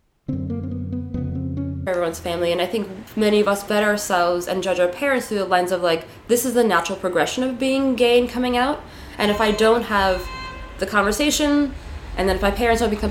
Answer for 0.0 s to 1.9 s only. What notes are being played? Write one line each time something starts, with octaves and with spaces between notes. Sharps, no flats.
F#2 D3 C4
A#3
C4
B3
B3
F2 C#3 B3
C4
C#4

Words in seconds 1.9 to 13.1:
everyone's family. And I think many of us bet ourselves and judge our parents through the lens of like, this is the natural progression of being gay and coming out. And if I don't have the conversation, and then if my parents don't become